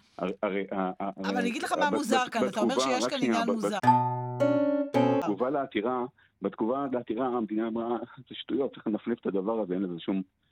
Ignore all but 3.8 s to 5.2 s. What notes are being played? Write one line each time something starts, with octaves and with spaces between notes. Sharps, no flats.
B2 D#5 A5
C#4 D4
B2 C4 C#4 A4